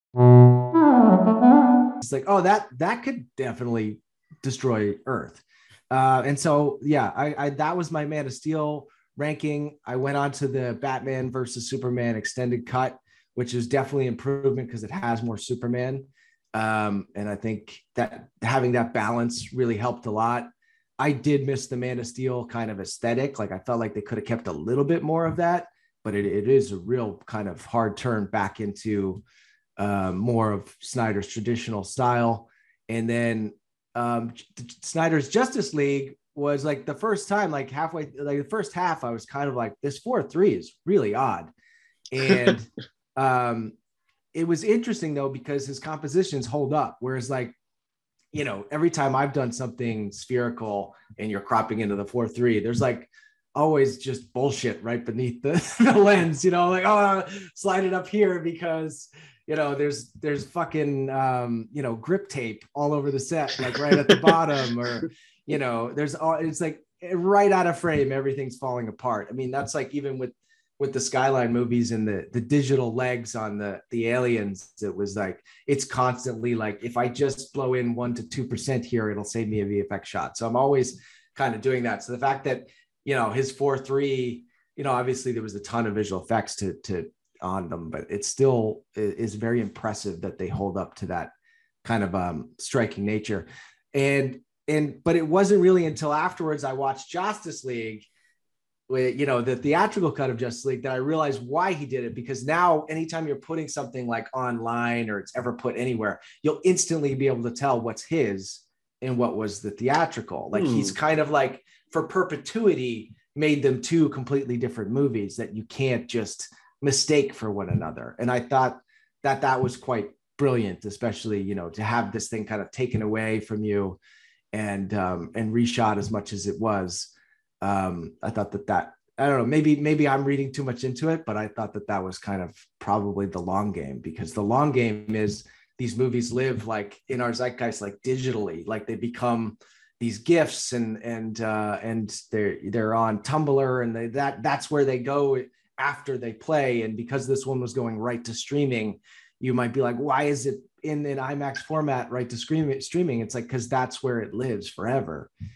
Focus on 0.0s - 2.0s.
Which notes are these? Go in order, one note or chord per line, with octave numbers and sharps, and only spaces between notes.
B2
E4
D4
B3
A3
F#3
A3
B3
D4
B3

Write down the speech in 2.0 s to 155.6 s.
It's like, oh, that that could definitely destroy Earth. Uh, and so, yeah, I, I that was my Man of Steel ranking. I went on to the Batman versus Superman extended cut, which is definitely improvement because it has more Superman. Um, and I think that having that balance really helped a lot. I did miss the Man of Steel kind of aesthetic. Like I felt like they could have kept a little bit more of that, but it, it is a real kind of hard turn back into uh, more of Snyder's traditional style. And then um, Snyder's Justice League was like the first time, like halfway, like the first half, I was kind of like, this 4 3 is really odd. And um, it was interesting though, because his compositions hold up. Whereas, like, you know, every time I've done something spherical and you're cropping into the 4 3, there's like, always just bullshit right beneath the, the lens, you know, like, oh, slide it up here because you know, there's there's fucking um, you know, grip tape all over the set, like right at the bottom, or you know, there's all it's like right out of frame, everything's falling apart. I mean, that's like even with with the skyline movies and the the digital legs on the the aliens it was like it's constantly like if i just blow in 1 to 2% here it'll save me a vfx shot so i'm always kind of doing that so the fact that you know his 4-3 you know obviously there was a ton of visual effects to to on them, but it still is very impressive that they hold up to that kind of um, striking nature. And and but it wasn't really until afterwards I watched Justice League, with you know the theatrical cut of Justice League that I realized why he did it. Because now, anytime you're putting something like online or it's ever put anywhere, you'll instantly be able to tell what's his and what was the theatrical. Like hmm. he's kind of like for perpetuity made them two completely different movies that you can't just mistake for one another. And I thought that that was quite brilliant, especially, you know, to have this thing kind of taken away from you and, um, and reshot as much as it was. Um, I thought that that, I don't know, maybe, maybe I'm reading too much into it, but I thought that that was kind of probably the long game because the long game is these movies live like in our zeitgeist like digitally like they become these gifts and and uh and they're they're on tumblr and they, that that's where they go after they play. And because this one was going right to streaming you might be like why is it in an imax format right to stream streaming? It's like because that's where it lives forever.